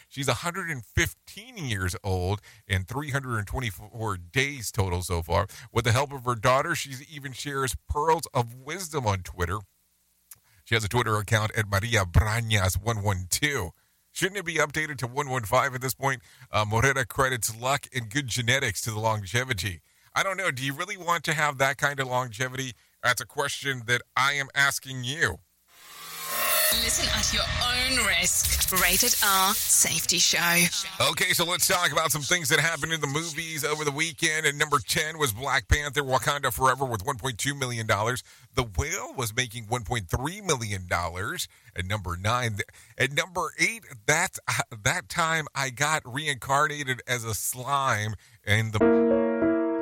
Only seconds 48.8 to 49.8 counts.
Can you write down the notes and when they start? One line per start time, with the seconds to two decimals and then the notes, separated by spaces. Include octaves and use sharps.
48.81 A#3 E4
49.11 C#5
49.42 E4